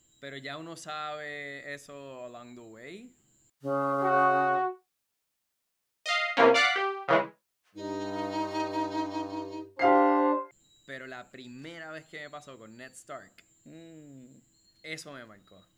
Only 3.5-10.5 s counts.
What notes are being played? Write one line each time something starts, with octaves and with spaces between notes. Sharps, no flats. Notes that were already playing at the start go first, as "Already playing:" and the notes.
C#3
F#4
D#5 F5
C3 E3 A#3 C#4
D5 F5 F#5 D6 B6 C#7
G4
C#3 E3 G#3
G2 D#4
D4 G4 C5 F5 C7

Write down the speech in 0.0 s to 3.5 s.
Pero ya uno sabe eso along the way.